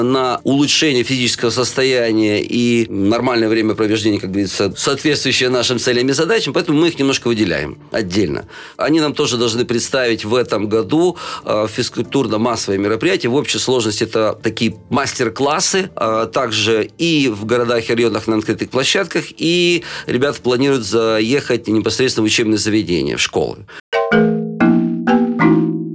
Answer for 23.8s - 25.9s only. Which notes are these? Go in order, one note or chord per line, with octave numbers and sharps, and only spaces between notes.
A#4 C#5 E5 G5 C6
E3 A3 G#4 A#4 B4
F3 A#3 B3 D4 E4
A#3 B3 G4 B4 G5 G#5
E3 A3 C#4 D#4 E4 F#4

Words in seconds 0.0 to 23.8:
на улучшение физического состояния и нормальное времяпровождение, как говорится, соответствующее нашим целям и задачам. Поэтому мы их немножко выделяем отдельно. Они нам тоже должны представить в этом году э, физкультурно-массовые мероприятия. В общей сложности это такие мастер-классы, а также и в городах и районах на открытых площадках, и ребята планируют заехать непосредственно в учебные заведения, в школы.